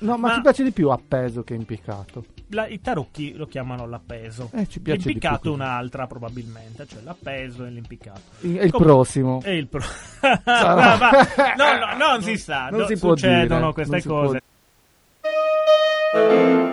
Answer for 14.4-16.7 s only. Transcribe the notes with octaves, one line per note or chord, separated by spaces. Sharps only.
D#5
D#5
E3 A3
E3 F3 A#3 C4 A4